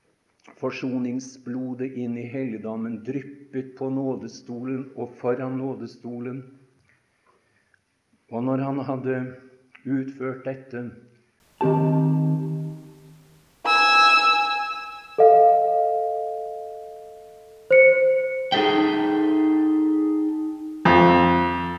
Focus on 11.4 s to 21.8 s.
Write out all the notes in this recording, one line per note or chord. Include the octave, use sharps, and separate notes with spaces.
D#3 C4 G4 A5
G#5 E6
A4 D#5 F5
C5 C#7
D#4 G#4 A4 E5 G5
F2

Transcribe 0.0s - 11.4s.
forsoningsblodet inn i helligdommen, dryppet på nådestolen og foran nådestolen. Og når han hadde utført dette,